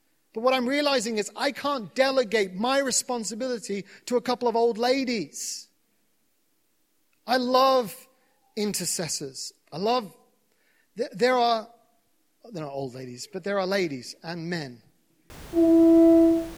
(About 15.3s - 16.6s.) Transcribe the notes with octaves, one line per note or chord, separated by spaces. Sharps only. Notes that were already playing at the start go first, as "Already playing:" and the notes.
E4